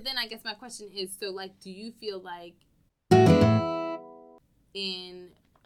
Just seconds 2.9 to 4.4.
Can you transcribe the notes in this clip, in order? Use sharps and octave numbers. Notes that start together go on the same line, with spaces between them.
A2 F#4
G#3 B3 D4 E4
A2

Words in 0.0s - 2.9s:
Then I guess my question is: so like, do you feel like